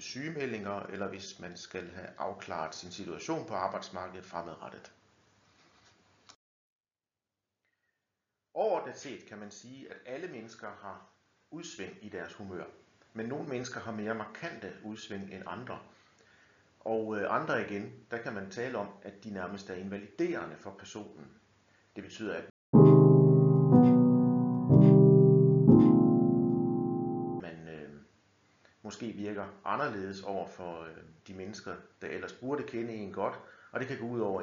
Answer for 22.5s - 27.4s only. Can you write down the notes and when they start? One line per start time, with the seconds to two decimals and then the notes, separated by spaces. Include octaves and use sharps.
22.73 C3 D#3 G#3 C#4
23.71 B2 F#3 B3
24.69 C3 D#3 G3
25.67 A#2 F3 G#3 C4 D#4